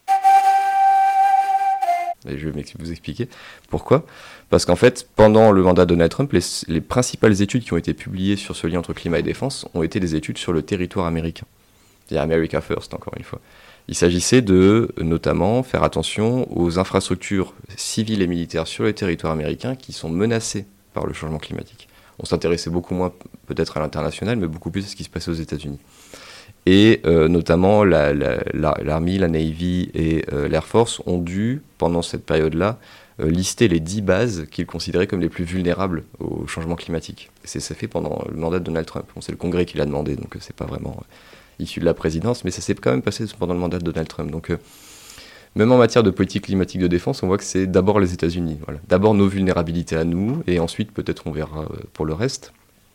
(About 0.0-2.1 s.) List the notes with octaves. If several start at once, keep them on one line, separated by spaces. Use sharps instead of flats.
G5
G5
G5
G5
F5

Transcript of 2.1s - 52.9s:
Et je vais vous expliquer pourquoi. Parce qu'en fait, pendant le mandat de Donald Trump, les, principales études qui ont été publiées sur ce lien entre climat et défense ont été des études sur le territoire américain. C'est America First, encore une fois. Il s'agissait de, notamment, faire attention aux infrastructures civiles et militaires sur le territoire américain qui sont menacées par le changement climatique. On s'intéressait beaucoup moins peut-être à l'international, mais beaucoup plus à ce qui se passait aux États-Unis. Et euh, notamment l'Army, la, Navy et euh, l'Air Force ont dû, pendant cette période-là, euh, lister les 10 bases qu'ils considéraient comme les plus vulnérables au changement climatique. C'est ça fait pendant le mandat de Donald Trump. c'est le Congrès qui l'a demandé, donc c'est pas vraiment issu de la présidence, mais ça s'est quand même passé pendant le mandat de Donald Trump. Donc même en matière de politique climatique de défense, on voit que c'est d'abord les États-Unis. Voilà. D'abord nos vulnérabilités à nous, et ensuite peut-être on verra pour le reste.